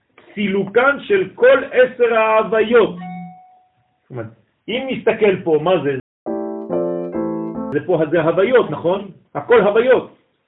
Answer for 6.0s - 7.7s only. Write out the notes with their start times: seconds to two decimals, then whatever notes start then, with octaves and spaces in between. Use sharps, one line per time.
6.26 A3 E4 G4 D5
6.69 F3 C4 F4 A4 D5
7.12 E3 A3 E4 G4 C5
7.55 A3 C4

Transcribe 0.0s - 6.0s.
סילוקן של כל עשר ההוויות. זאת אומרת, אם נסתכל פה, מה זה?